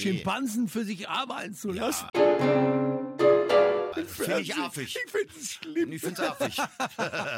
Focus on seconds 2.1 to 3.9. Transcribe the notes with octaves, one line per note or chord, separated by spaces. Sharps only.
D4 F4 G#4 A4
C#3 C4 D4
F4 G#4 D5
F#4 G#4 B4 D5 F5 A5